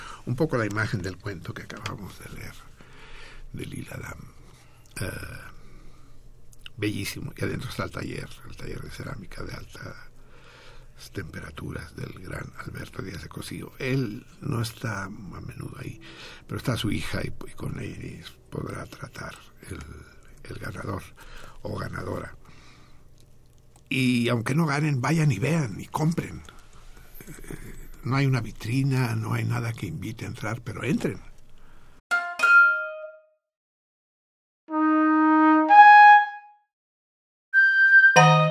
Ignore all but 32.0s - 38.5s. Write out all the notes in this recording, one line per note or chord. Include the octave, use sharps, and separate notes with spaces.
F4
D#5 F6
D#4
G#5
G6
D#3 D#5 F#5 A#5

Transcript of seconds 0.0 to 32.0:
un poco la imagen del cuento que acabamos de leer de Lila Dam. Uh, bellísimo. Y adentro está el taller, el taller de cerámica de altas temperaturas del gran Alberto Díaz de Cosío. Él no está a menudo ahí, pero está su hija y, con ella podrá tratar el, el ganador o ganadora. Y aunque no ganen, vayan y vean y compren. Eh, no hay una vitrina, no hay nada que invite a entrar, pero entren.